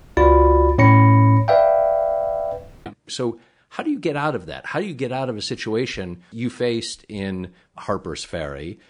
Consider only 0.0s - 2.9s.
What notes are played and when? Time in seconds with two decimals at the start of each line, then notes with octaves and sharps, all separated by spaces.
0.17 C#2 F4 F#4 D5 B5 A6
0.78 A2 C#4 C#5 B5 A#6 C#7
1.48 B4 D5 E5 F5 G5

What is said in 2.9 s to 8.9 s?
Right? So how do you get out of that? How do you get out of a situation you faced in Harper's Ferry?